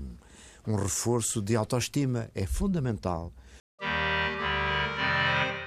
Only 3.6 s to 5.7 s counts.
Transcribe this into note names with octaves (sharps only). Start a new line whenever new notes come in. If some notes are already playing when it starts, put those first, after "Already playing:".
D#2 D#3 G3 G4
D2 D3 G3 G4
A#4
F2 C3 D#3 G3 D5
C5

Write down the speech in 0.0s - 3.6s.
um, reforço de autoestima. É fundamental